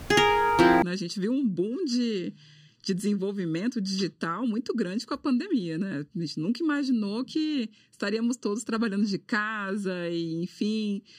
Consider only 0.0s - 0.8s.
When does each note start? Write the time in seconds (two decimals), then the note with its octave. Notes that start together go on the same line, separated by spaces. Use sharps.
0.10 G#4
0.17 A#4
0.59 F3 C4 E4